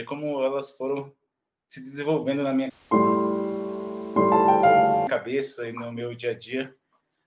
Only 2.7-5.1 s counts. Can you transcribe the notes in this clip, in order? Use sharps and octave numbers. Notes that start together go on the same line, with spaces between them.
A2 G3 C6
A2 G3 C6
A5
G5
F5